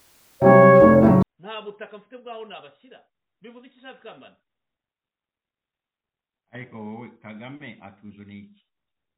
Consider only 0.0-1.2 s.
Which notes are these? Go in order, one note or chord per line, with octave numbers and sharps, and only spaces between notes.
C3 F#3 G3 C#5
F1
A2 C#3 F#3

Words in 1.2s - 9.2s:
Nta butaka mfite bwaho nabashyira. Bivuze icyo ishaka kambana? Ariko wowe kagame atuzaniye n'iki